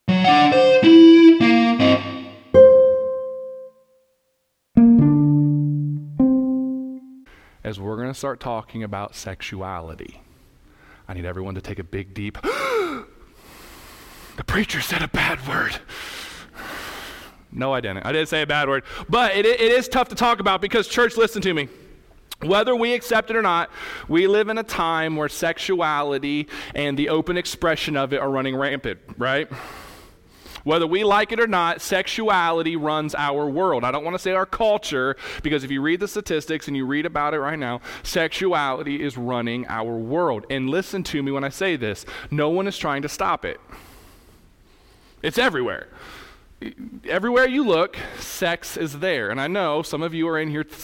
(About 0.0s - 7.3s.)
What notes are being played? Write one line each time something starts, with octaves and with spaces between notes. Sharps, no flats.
F#3
D4 F#5
C5
E4
A#3
C4 D#5
C5
A#3
D3 D4
C4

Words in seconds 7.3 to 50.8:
is we're going to start talking about sexuality. I need everyone to take a big, deep. the preacher said a bad word. No, I didn't. I didn't say a bad word. But it, it is tough to talk about because, church, listen to me. Whether we accept it or not, we live in a time where sexuality and the open expression of it are running rampant, right? Whether we like it or not, sexuality runs our world. I don't want to say our culture, because if you read the statistics and you read about it right now, sexuality is running our world. And listen to me when I say this no one is trying to stop it, it's everywhere everywhere you look, sex is there. And I know some of you are in here